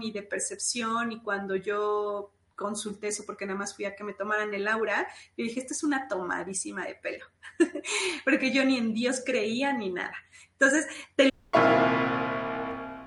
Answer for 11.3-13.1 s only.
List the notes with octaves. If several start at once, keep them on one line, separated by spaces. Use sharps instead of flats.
C2 A#2 D#3 E4 F5 C#6